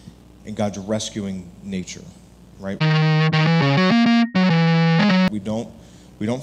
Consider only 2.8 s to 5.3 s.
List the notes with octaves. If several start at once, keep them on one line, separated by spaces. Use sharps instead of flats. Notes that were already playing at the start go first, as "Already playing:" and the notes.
Already playing: D#3
D#3
E3
C#3
F#3
A#3
A#3
F#3
E3
G#3
F#3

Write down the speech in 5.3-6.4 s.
We don't, we don't